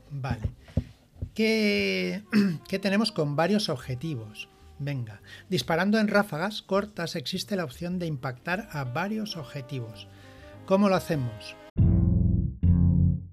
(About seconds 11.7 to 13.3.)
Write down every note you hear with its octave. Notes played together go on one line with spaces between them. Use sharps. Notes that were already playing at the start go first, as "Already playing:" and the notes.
G1 C2 F2 A2
F#1 F2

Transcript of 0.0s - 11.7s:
Vale. ¿Qué, ¿Qué tenemos con varios objetivos? Venga, disparando en ráfagas cortas existe la opción de impactar a varios objetivos. ¿Cómo lo hacemos?